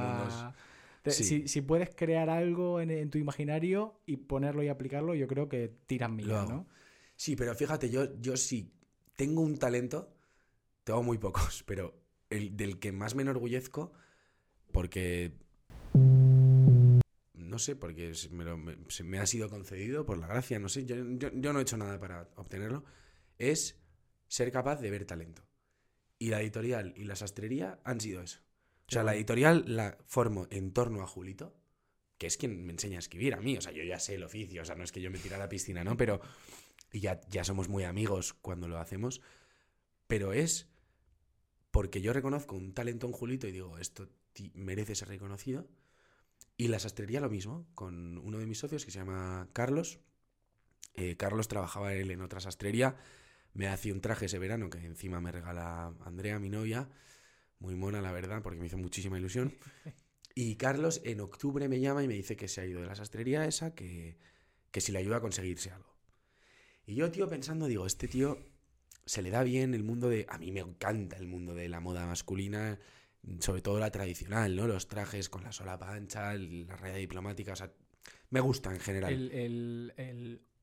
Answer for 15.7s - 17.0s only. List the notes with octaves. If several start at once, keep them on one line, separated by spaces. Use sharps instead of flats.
C3
B2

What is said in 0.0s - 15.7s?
mundos- te- Sí. si, si puedes crear algo en, en tu imaginario y ponerlo y aplicarlo, yo creo que tiras millas. ¿no? Sí, pero fíjate, yo, yo sí tengo un talento, tengo muy pocos, pero el del que más me enorgullezco, porque,